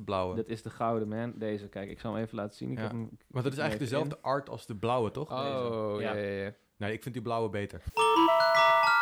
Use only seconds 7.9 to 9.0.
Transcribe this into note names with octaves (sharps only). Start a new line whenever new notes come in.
A4 A#5 D6 G7
E4 B5
E5
F#6
A#5 D6 B6
A5 F6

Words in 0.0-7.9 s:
blauwe? dat is de gouden man. Deze, kijk, ik zal hem even laten zien. Ik Ja. heb hem, Want dat is eigenlijk dezelfde art als de blauwe, toch? Oh, Deze. ja, Ja. ja, ja. Nee, ik vind die blauwe beter.